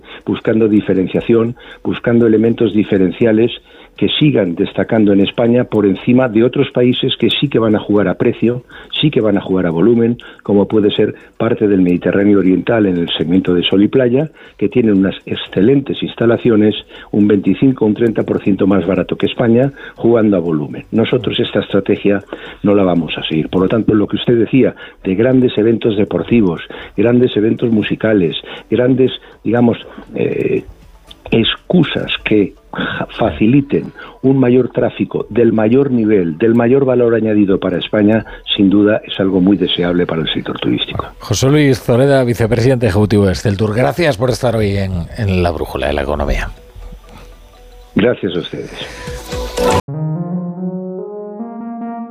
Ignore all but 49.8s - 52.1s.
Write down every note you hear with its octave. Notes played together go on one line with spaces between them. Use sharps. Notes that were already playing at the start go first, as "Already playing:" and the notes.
C#3
D#3
F3
F#3
F3
F#3
G#3
A#3
A#3
A#3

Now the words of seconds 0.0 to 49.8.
buscando diferenciación, buscando elementos diferenciales que sigan destacando en España por encima de otros países que sí que van a jugar a precio, sí que van a jugar a volumen, como puede ser parte del Mediterráneo Oriental en el segmento de sol y playa, que tienen unas excelentes instalaciones, un 25 o un 30% más barato que España, jugando a volumen. Nosotros esta estrategia no la vamos a seguir. Por lo tanto, lo que usted decía de grandes eventos deportivos, grandes eventos musicales, grandes, digamos, eh, excusas que faciliten un mayor tráfico del mayor nivel, del mayor valor añadido para España, sin duda es algo muy deseable para el sector turístico. José Luis Zoreda, vicepresidente ejecutivo de Esteltur, gracias por estar hoy en, en la brújula de la economía. Gracias a ustedes.